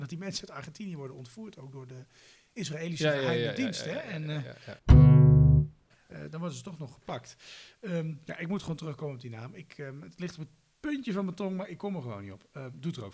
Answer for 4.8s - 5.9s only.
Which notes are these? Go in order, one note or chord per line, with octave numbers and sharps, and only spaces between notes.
D2 B2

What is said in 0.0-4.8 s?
dat die mensen uit Argentinië worden ontvoerd, ook door de Israëlische ja, geheime ja, ja, dienst. hè? En uh,